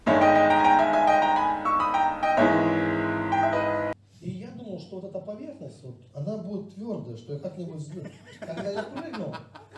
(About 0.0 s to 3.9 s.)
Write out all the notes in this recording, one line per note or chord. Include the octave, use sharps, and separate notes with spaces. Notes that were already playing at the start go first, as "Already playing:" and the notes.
G1 G2 D#3 G#3 C#5 E5
D#5 G5
D#5 G5
G5 A#5
G#5
G5 A#5
E5 G#5
E5 G#5
D#5 G5
G5 A#5
G#5 B5
C#6 E6
B5 D#6
G5 A#5
D#5 G5
G#1 G#2 E3 G#3 C#5 E5
G5
E5
B4 D#5